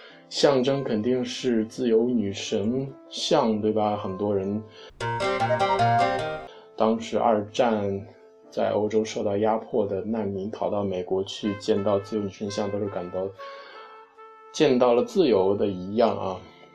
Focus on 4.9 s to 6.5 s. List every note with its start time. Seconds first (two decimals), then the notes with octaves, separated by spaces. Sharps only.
5.01 A#2
5.20 G3 C4 G4
5.40 A#2 G5
5.49 D#5
5.60 G3 C4 G4 G5
5.69 A#5
5.79 A#2 F5
5.99 G3 C4 G4
6.19 D#3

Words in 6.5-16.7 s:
当时二战在欧洲受到压迫的难民逃到美国去，见到自由女神像，都是感到见到了自由的一样啊。